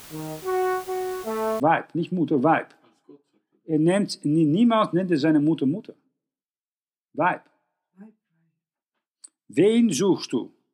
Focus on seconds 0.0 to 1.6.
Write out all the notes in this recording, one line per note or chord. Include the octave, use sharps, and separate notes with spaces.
D#3
F#4
F#4
A3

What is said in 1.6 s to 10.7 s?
Weib, nicht Mutter, Weib. Niemals nennt er seine Mutter Mutter. Weib. Wen suchst du?